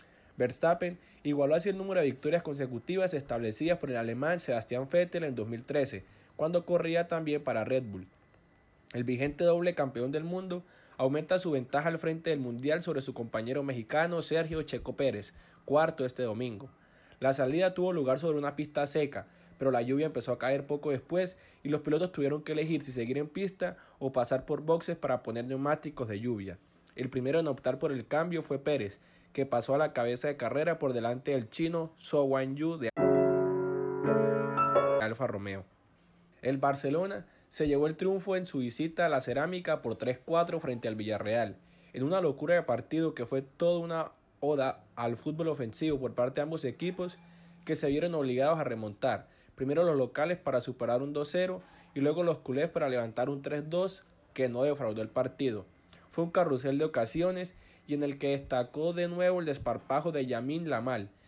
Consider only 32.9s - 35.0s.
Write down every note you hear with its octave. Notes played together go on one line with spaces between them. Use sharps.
E2 C#3 F#3 C#4 E5
E5
C#3 A3 C#4
E6
C#5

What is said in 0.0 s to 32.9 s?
Verstappen igualó así el número de victorias consecutivas establecidas por el alemán Sebastian Vettel en 2013, cuando corría también para Red Bull. El vigente doble campeón del mundo aumenta su ventaja al frente del mundial sobre su compañero mexicano Sergio Checo Pérez, cuarto este domingo. La salida tuvo lugar sobre una pista seca, pero la lluvia empezó a caer poco después y los pilotos tuvieron que elegir si seguir en pista o pasar por boxes para poner neumáticos de lluvia. El primero en optar por el cambio fue Pérez, que pasó a la cabeza de carrera por delante del chino So Wan Yu de